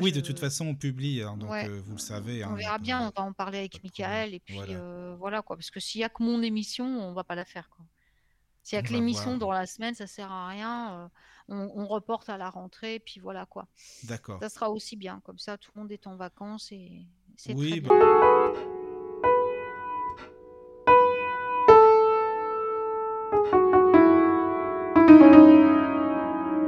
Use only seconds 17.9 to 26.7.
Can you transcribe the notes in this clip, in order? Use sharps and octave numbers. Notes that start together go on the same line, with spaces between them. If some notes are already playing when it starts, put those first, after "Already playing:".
Already playing: F#4 G#4
A4
B4
B4
B4
A4
G#4
F#4
F#4
E4
E4
D#4
C#4
D#4